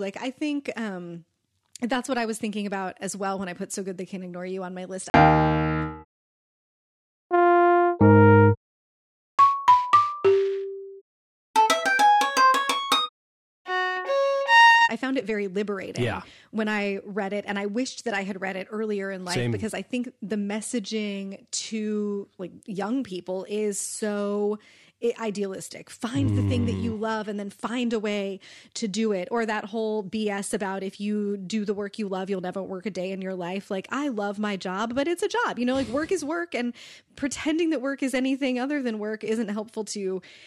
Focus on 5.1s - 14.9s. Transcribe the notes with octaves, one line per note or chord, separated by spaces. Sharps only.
D#2 F5 G5
F4
G#2 A#4
C#6
B5
D6
G4
A4
E5
G5
G#5
C#5
C5
C#5
C#6
D#6
F#4
C#5
A#5